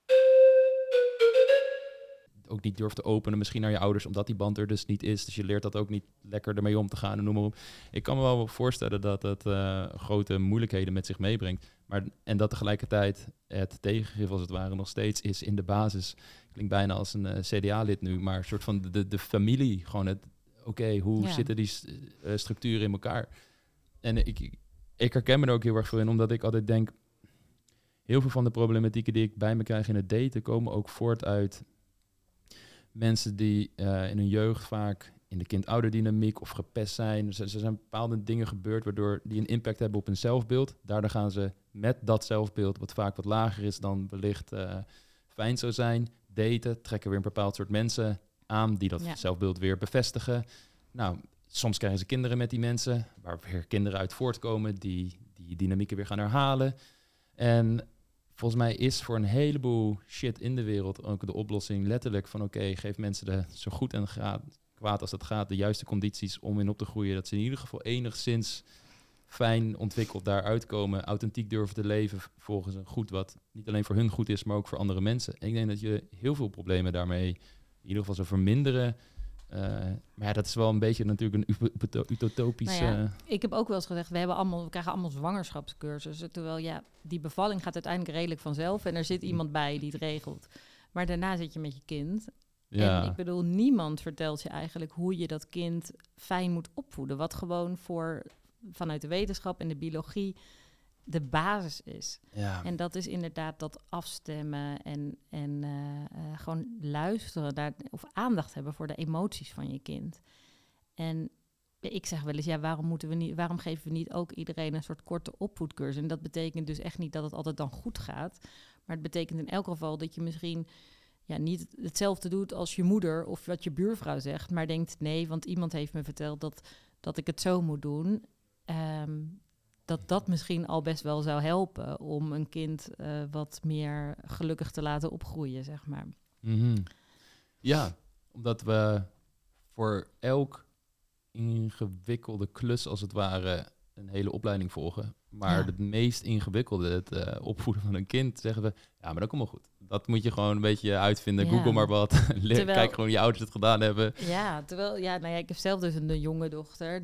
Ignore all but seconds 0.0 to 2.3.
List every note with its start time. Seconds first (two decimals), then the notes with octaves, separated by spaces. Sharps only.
0.09 C5
0.92 B4
1.20 A#4
1.33 C5
1.47 C#5